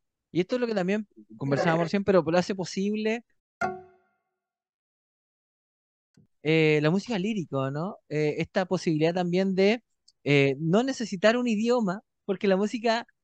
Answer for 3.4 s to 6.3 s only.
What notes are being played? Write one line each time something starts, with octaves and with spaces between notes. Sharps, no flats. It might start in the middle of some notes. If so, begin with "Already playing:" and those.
F#4 F5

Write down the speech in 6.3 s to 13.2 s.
eh, la música lírica, ¿no? Eh, esta posibilidad también de eh, no necesitar un idioma, porque la música